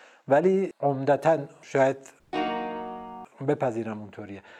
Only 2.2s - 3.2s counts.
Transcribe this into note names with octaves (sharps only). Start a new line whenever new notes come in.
F#3 A#3 D#4 F#4